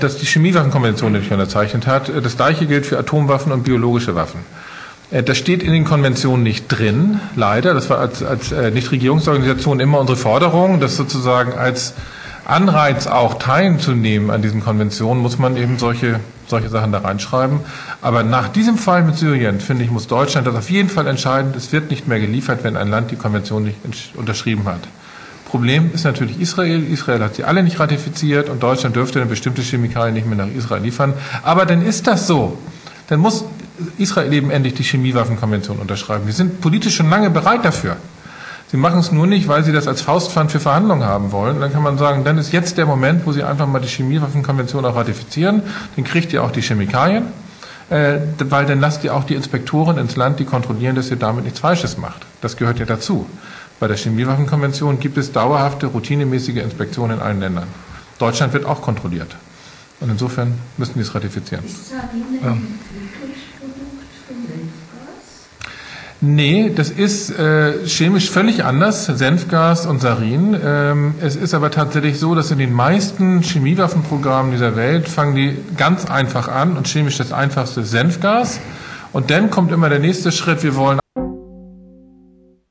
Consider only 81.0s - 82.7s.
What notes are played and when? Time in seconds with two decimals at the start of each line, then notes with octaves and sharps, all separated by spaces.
81.16 G#1 F#3 C4